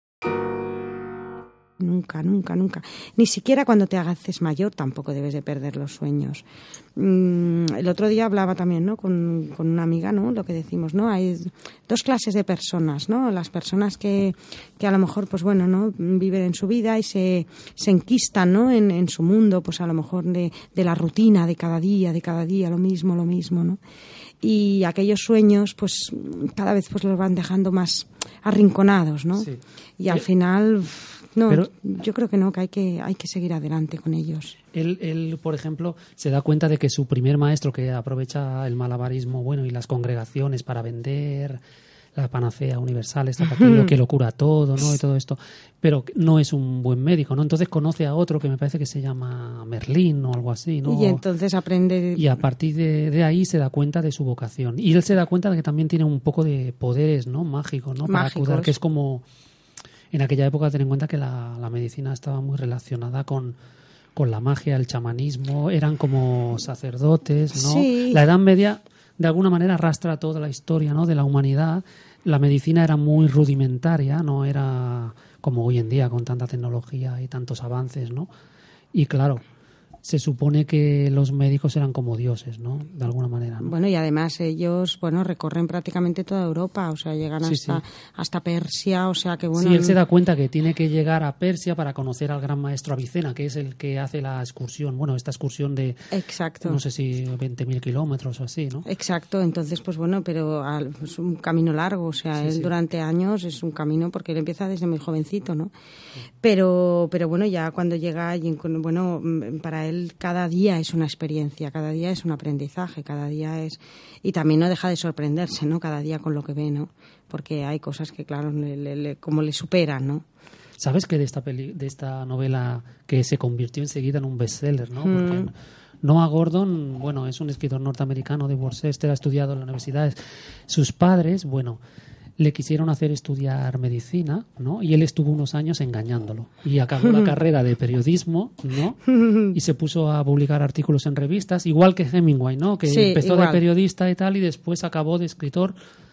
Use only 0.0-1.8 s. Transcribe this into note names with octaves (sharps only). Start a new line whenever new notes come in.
G1 A#3 F#4 A#5 D#6 D7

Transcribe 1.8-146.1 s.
Nunca, nunca, nunca. Ni siquiera cuando te haces mayor tampoco debes de perder los sueños. Mm, el otro día hablaba también, ¿no? Con, con, una amiga, ¿no? Lo que decimos, ¿no? Hay dos clases de personas, ¿no? Las personas que, que a lo mejor, pues bueno, ¿no? Viven en su vida y se, se enquistan, ¿no? En, en su mundo, pues a lo mejor de, de la rutina de cada día, de cada día, lo mismo lo mismo, ¿no? Y aquellos sueños, pues cada vez pues los van dejando más arrinconados, ¿no? Y al final, no, yo creo que no, que hay que hay que seguir adelante con ellos. Él, él, por ejemplo, se da cuenta de que su primer maestro, que aprovecha el malabarismo, bueno, y las congregaciones para vender la panacea universal, esta que lo cura todo, ¿no? Y todo esto, pero no es un buen médico, ¿no? Entonces conoce a otro que me parece que se llama Merlín o algo así, ¿no? Y entonces aprende... Y a partir de, ahí se da cuenta de su vocación. Y él se da cuenta de que también tiene un poco de poderes, ¿no? Mágicos, ¿no? Para curar, que es como... En aquella época, ten en cuenta que la, la medicina estaba muy relacionada con con la magia, el chamanismo, eran como sacerdotes, ¿no? Sí. La Edad Media de alguna manera arrastra toda la historia ¿no? de la humanidad. La medicina era muy rudimentaria, no era como hoy en día con tanta tecnología y tantos avances, ¿no? Y claro, se supone que los médicos eran como dioses, ¿no? De alguna manera. Bueno, y además ellos, bueno, recorren prácticamente toda Europa, o sea, llegan hasta, hasta Persia, o sea que bueno. Sí, él se da cuenta que tiene que llegar a Persia para conocer al gran maestro Avicena, que es el que hace la excursión, bueno, esta excursión de. Exacto. No sé si 20.000 kilómetros o así, ¿no? Exacto, entonces, pues bueno, pero es un camino largo, o sea, él durante años es un camino porque él empieza desde muy jovencito, ¿no? Pero, pero bueno, ya cuando llega, bueno, para él cada día es una experiencia, cada día es un aprendizaje, cada día es... Y también no deja de sorprenderse, ¿no? Cada día con lo que ve, ¿no? Porque hay cosas que, claro, como le superan, ¿no? ¿Sabes que de esta, de esta novela que se convirtió enseguida en un bestseller, ¿no? Mm. Noah Gordon, bueno, es un escritor norteamericano de Worcester, ha estudiado en la universidad. Sus padres, bueno, le quisieron hacer estudiar medicina, ¿no? Y él estuvo unos años engañándolo. Y acabó la carrera de periodismo, ¿no? Y se puso a publicar artículos en revistas, igual que Hemingway, ¿no? Que empezó de periodista y tal, y después acabó de escritor